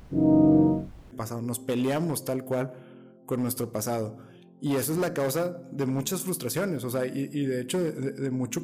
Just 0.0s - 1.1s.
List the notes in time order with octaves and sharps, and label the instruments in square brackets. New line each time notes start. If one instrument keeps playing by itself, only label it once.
[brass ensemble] F#2 C#3 E3 A#3 D#4